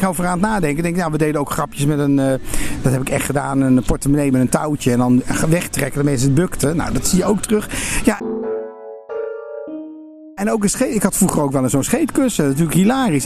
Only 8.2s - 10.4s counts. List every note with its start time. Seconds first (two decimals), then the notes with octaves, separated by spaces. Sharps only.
8.21 A3 B3 F4 G4 A4 B4
8.43 A4 C#5 E5 F#5 G#5 B5
9.09 A4 A#4 C#5 D5 G#5 F6
9.67 D#4